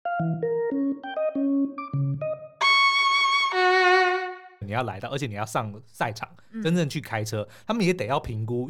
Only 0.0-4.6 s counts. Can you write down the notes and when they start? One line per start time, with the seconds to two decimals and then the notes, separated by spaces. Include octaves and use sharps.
0.05 F5
0.20 E3
0.42 A#4
0.71 C#4
1.04 G5
1.17 D#5
1.35 C#4
1.78 D6
1.93 C#3
2.21 D#5
2.61 C#6
3.55 F#4